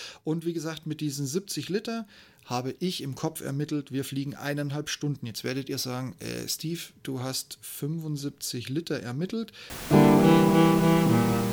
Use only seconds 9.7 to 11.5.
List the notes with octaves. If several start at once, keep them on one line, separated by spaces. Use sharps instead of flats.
D3 G3 A#3 E4
E3
E3
E3
A#2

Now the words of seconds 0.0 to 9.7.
Und wie gesagt, mit diesen 70 Liter habe ich im Kopf ermittelt, wir fliegen eineinhalb Stunden. Jetzt werdet ihr sagen, äh, Steve, du hast 75 Liter ermittelt,